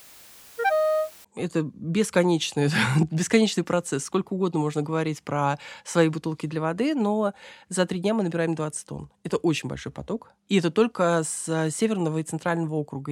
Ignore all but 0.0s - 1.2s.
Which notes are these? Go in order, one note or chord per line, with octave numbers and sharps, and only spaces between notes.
A#4
G5
D#5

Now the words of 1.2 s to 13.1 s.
Это бесконечный, бесконечный процесс. Сколько угодно можно говорить про свои бутылки для воды, но за три дня мы набираем 20 тонн. Это очень большой поток. И это только с северного и центрального округа.